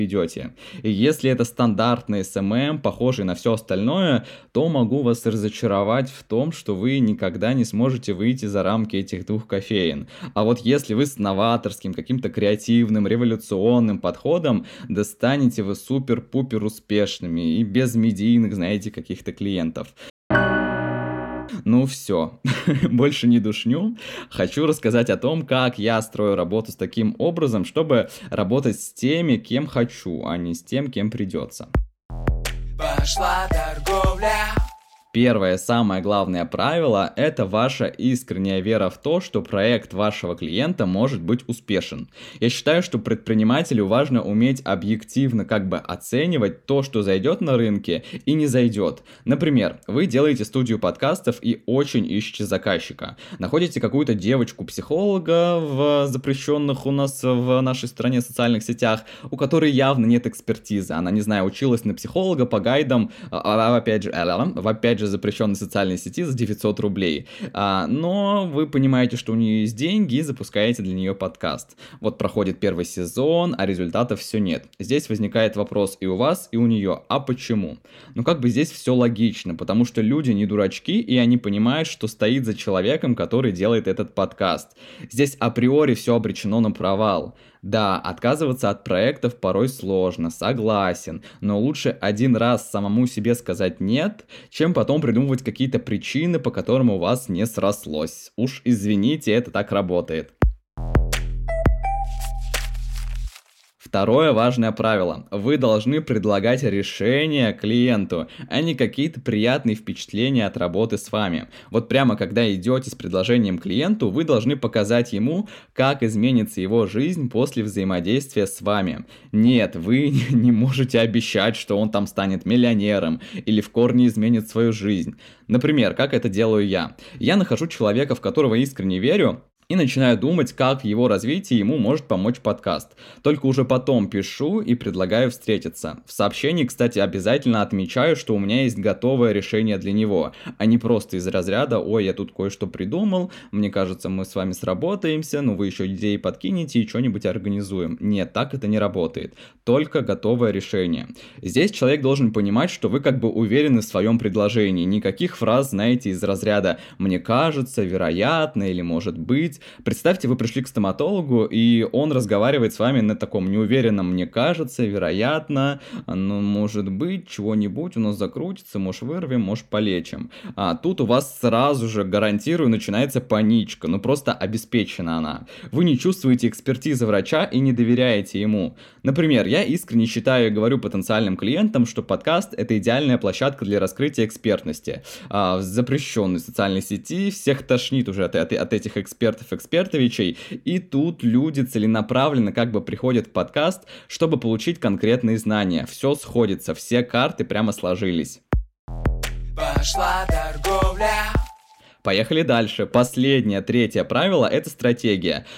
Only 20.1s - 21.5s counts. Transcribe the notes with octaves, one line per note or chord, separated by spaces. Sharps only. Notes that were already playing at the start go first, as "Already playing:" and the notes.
B1 G3 C#6 F#6